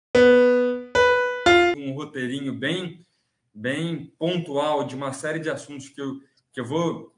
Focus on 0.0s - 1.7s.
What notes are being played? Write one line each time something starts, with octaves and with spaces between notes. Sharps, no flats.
B3
B4
F4